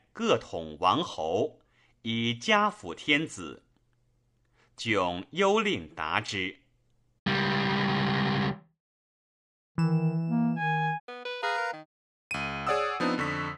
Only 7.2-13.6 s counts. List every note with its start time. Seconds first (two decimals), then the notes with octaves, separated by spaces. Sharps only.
7.27 C#2 G3
9.78 D#3 E3 E7
10.30 A#3
10.58 D#3 G#5
11.08 B3
11.25 B4
11.43 G#4 B4 F5 A#5
11.58 A#4
11.73 D#3
12.31 C#2 D#7
12.67 G#4 C#5 D5 F#5 D#6 E6
13.00 F3 B3 C4 D4 D#4
13.18 F2 D3 C#6 B6